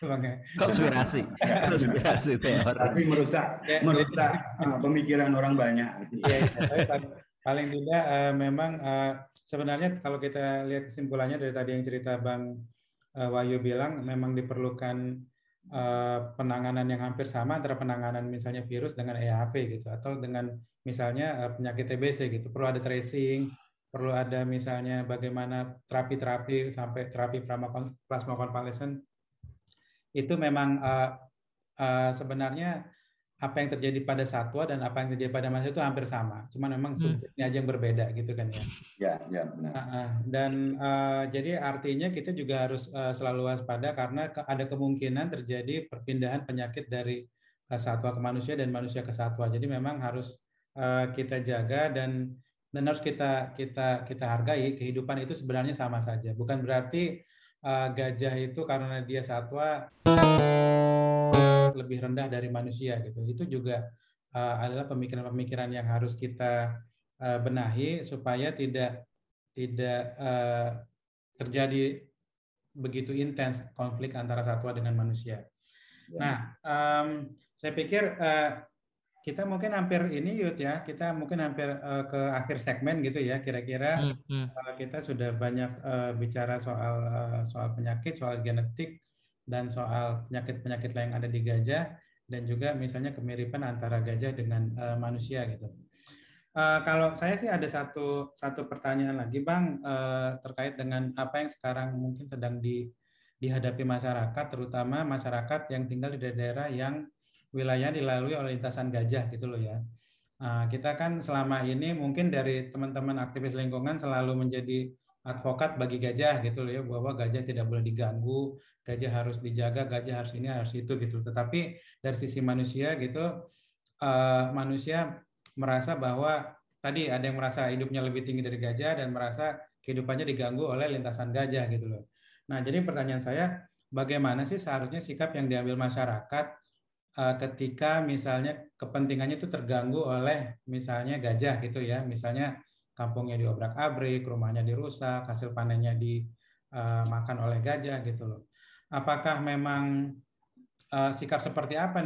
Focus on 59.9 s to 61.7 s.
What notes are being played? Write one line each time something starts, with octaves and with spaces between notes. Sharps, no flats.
E3 E4
E4
D#3 D#4
D3 D4
C#3 C#4